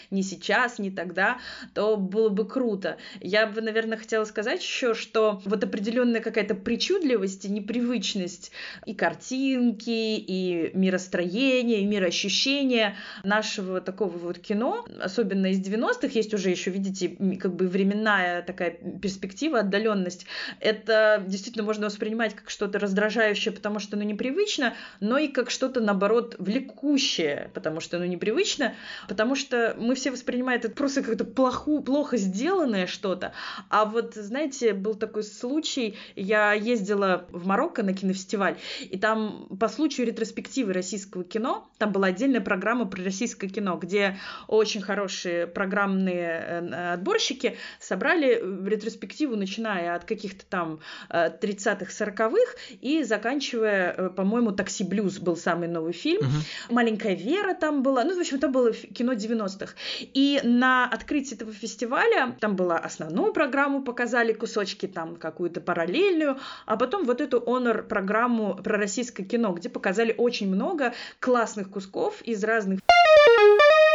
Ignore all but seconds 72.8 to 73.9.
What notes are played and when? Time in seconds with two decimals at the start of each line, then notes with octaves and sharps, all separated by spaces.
72.89 F5
73.05 D#5
73.16 D5
73.27 A#4
73.38 G#4
73.59 D5
73.70 D#5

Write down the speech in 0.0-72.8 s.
ни сейчас, ни тогда, то было бы круто. Я бы, наверное, хотела сказать еще, что вот определенная какая-то причудливость и непривычность и картинки, и миростроения, и мироощущения нашего такого вот кино, особенно из 90-х, есть уже еще, видите, как бы временная такая перспектива, отдаленность. Это действительно можно воспринимать как что-то раздражающее, потому что оно непривычно, но и как что-то, наоборот, влекущее, потому что оно непривычно, потому что мы все воспринимаем это просто как-то плохо, плохо сделанное что-то. А вот, знаете, был такой случай, я ездила в Марокко на кинофестиваль, и там по случаю ретроспективы российского кино, там была отдельная программа про российское кино, где очень хорошие программные э, отборщики собрали ретроспективу, начиная от каких-то там 30-х, э, 40-х и заканчивая, э, по-моему, «Такси Блюз» был самый новый фильм. Угу. «Маленькая Вера» там была. Ну, в общем, это было кино 90-х. И на открытии этого фестиваля там была основную программу, показали кусочки, там какую-то параллельную, а потом вот эту honor-программу про российское кино, где показали очень много классных кусков из разных